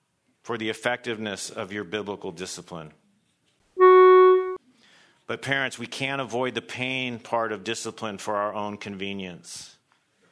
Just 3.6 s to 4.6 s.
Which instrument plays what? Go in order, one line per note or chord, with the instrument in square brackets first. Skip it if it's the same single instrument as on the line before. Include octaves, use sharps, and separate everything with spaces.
[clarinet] F#4